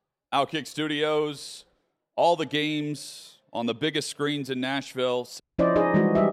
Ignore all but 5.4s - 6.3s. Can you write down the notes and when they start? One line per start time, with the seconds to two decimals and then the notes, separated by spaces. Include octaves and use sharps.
5.59 F3 C#4 E4 C5 D5 D#5
5.76 D#4 G#4 D#5
5.94 E3 G3 G#3 D#4 F#4
6.15 G3 G4 E5